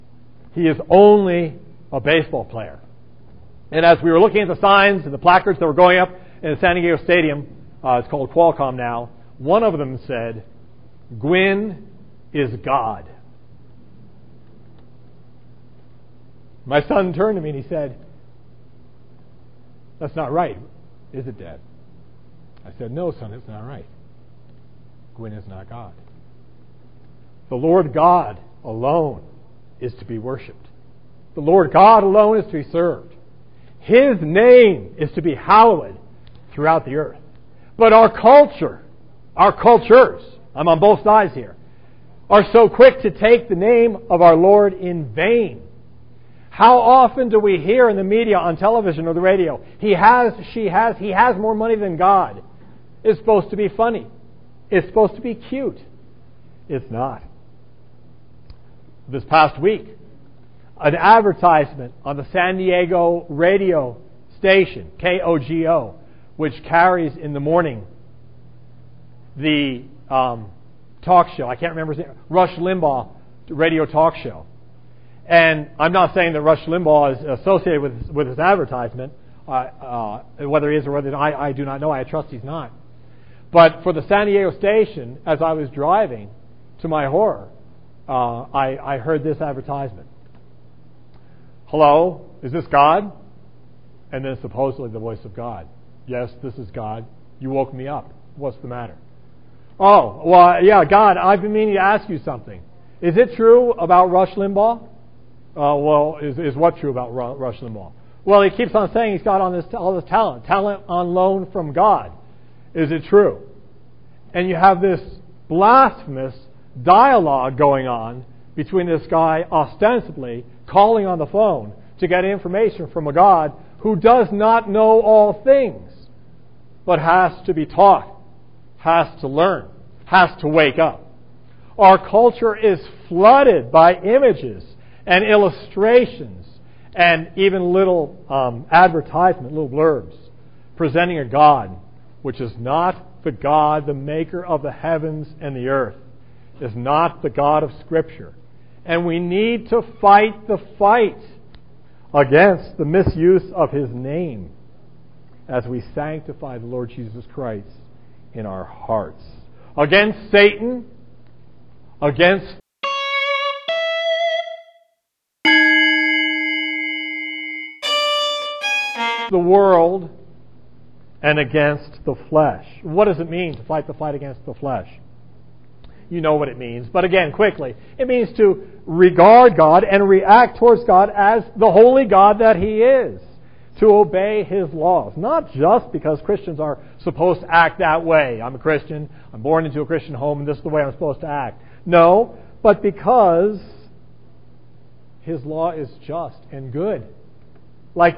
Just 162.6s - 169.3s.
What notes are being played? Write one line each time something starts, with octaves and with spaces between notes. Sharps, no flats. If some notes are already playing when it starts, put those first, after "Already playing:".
C#5
E5
D#4 A5 G#6 C7 C#7 F#7
D5
G#5
A#3